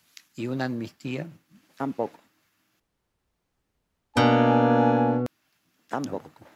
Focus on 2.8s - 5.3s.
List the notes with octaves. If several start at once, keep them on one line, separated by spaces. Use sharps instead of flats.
B2 A#3 D4 G#5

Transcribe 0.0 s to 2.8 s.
¿Y una amnistía? Tampoco.